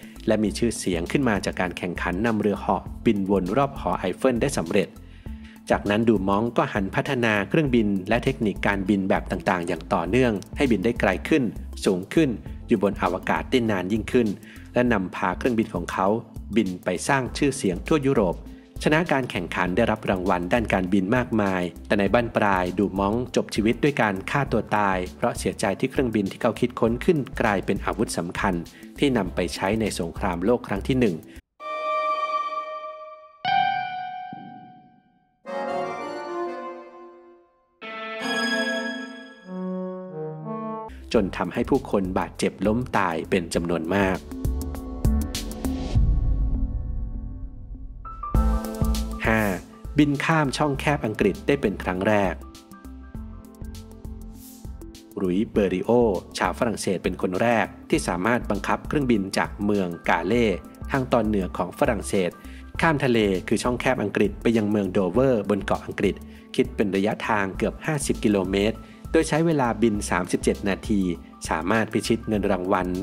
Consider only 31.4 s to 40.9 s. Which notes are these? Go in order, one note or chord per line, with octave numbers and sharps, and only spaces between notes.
D#5 D6
F#5 G5
F#3 G#3 A#3 C#4 C5 D#5
E2 G#2 F#4 F5 F6
A#4 D6
F3 D4 F#6
F4
B3 C5
A3
A#3 C4 G#6
F#3
D#3
A3